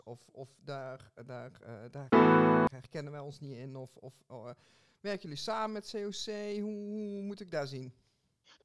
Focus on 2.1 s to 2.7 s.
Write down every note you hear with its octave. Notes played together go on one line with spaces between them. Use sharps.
A2 E3 B3 F#4 A4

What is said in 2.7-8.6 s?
herkennen wij ons niet in. Of, of oh, werken jullie samen met COC? Hoe, hoe moet ik daar zien?